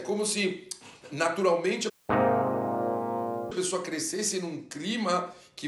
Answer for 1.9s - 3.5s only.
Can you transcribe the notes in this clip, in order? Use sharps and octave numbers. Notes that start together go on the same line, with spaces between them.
G#2 C3 A#3 D#4
A#2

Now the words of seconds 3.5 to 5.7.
pessoa crescesse num clima que